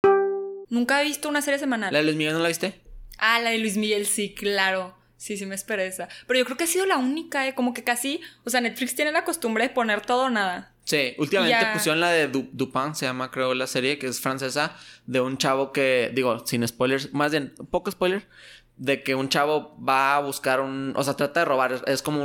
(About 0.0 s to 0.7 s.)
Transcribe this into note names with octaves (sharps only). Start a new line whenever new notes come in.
G4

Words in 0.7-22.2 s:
Nunca he visto una serie semanal. ¿La de Luis Miguel no la viste? Ah, la de Luis Miguel, sí, claro. Sí, sí me esperé esa. Pero yo creo que ha sido la única, ¿eh? Como que casi... O sea, Netflix tiene la costumbre de poner todo o nada. Sí, últimamente Ya. pusieron la de Du- Dupin, se llama creo la serie, que es francesa, de un chavo que, digo, sin spoilers, más bien, poco spoiler, de que un chavo va a buscar un, o sea, trata de robar, es, como